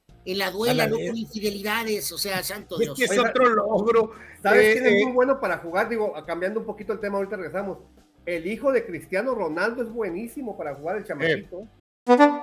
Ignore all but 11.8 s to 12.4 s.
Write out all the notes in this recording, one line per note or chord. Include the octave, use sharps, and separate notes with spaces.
B3
D4